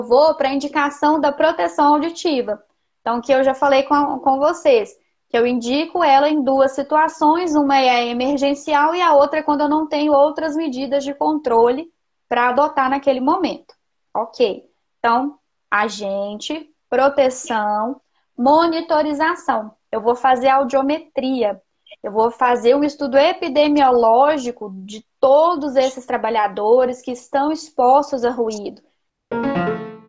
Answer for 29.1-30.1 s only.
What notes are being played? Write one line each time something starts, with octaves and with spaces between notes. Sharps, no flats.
A#3
C#4
F3
A3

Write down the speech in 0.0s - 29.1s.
vou para a indicação da proteção auditiva. Então, que eu já falei com, com vocês, que eu indico ela em duas situações, uma é emergencial e a outra é quando eu não tenho outras medidas de controle para adotar naquele momento. Ok. Então, agente, proteção, monitorização. Eu vou fazer audiometria. Eu vou fazer um estudo epidemiológico de todos esses trabalhadores que estão expostos a ruído.